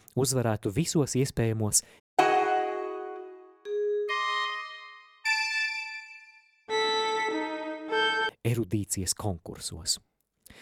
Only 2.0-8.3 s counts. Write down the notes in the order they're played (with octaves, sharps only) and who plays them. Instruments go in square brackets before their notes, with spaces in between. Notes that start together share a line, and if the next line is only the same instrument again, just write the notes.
[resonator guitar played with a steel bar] E4 F#4 G#4 D#5 F#5
[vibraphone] G#4
[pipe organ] D#5 C6 [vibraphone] D6
[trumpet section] A5 [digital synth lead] D7
[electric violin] A4 B6
D#4
A4 G6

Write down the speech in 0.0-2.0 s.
uzvarētu visos iespējamos